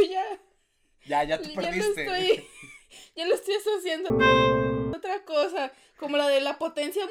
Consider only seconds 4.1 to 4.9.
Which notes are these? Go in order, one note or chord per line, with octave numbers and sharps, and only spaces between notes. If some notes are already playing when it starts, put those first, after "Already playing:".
Already playing: C2 A#2 A3 C4 G4
C2 C5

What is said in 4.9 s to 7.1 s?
a otra cosa, como la de la potencia